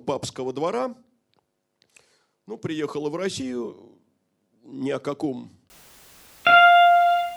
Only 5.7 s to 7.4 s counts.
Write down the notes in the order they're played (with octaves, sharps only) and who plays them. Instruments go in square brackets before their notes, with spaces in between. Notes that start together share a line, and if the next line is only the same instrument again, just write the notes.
[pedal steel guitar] F5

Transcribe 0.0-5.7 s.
папского двора. Ну, приехала в Россию, ни о каком